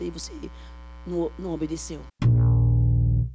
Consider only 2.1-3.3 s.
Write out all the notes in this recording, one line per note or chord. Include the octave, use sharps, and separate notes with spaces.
A#1 D#2